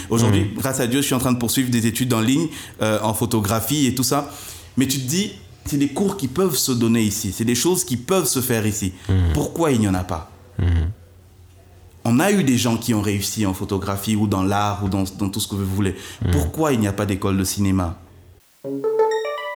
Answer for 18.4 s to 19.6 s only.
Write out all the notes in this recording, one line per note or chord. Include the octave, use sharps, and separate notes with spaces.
C#3
A4
A4
A#6
D5
B5